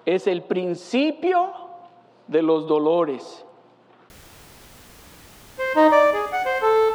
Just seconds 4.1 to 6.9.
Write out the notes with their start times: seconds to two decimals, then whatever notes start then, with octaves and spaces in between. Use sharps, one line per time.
5.59 C5
5.76 D#4
5.92 D5
6.13 G#4
6.32 F#5
6.46 C5
6.62 A4